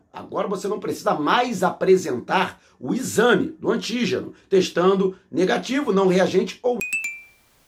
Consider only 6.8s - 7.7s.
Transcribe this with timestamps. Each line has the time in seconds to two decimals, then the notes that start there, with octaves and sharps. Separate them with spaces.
6.81 D#7
6.93 E7
7.04 D7